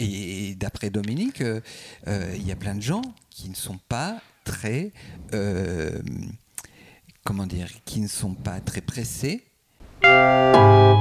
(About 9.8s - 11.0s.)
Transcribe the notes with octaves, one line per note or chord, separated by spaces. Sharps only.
C3 G4 F5
G#2 G#5 B5